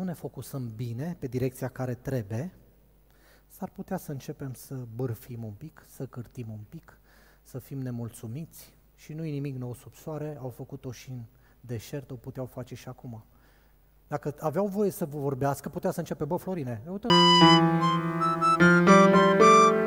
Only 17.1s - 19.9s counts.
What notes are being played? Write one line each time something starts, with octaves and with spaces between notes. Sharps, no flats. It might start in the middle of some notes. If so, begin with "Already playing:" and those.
Already playing: F3 B5
E3
C6
E6
E6
F3 F6
G3 D6
G3 C6
A3 D6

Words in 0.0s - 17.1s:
ne focusăm bine pe direcția care trebuie, s-ar putea să începem să bârfim un pic, să cârtim un pic, să fim nemulțumiți și nu-i nimic nou sub soare, au făcut-o și în deșert, o puteau face și acum. Dacă aveau voie să vă vorbească, putea să începe, bă, Florine, uite,